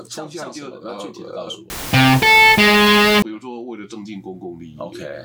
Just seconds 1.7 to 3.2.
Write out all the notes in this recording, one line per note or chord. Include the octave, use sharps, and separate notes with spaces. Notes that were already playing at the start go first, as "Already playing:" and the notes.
C3
A4
G#3